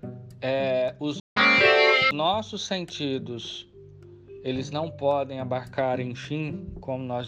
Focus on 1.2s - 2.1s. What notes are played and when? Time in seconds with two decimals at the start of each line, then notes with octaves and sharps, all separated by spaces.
1.37 G#3 A#3 C4 C#4
1.61 F#4 G4 A4 D5 E5